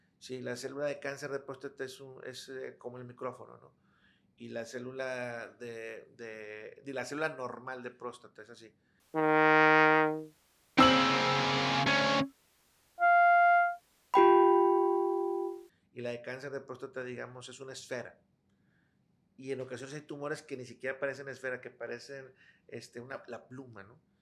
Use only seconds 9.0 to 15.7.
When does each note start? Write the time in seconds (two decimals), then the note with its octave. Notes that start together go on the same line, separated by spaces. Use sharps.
9.16 D#3
10.78 C#3 A#3 C4 E6 F#7
11.86 D2 C#4
13.00 F5
14.14 F4 G4 G5 B5